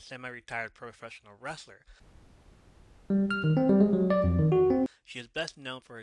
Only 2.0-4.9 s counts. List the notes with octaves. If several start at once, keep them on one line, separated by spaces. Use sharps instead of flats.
G3
F6
D#3
C4
G3
G#3
F#3
D5
F2
D#3
F#4
C4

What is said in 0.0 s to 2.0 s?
semi-retired professional wrestler.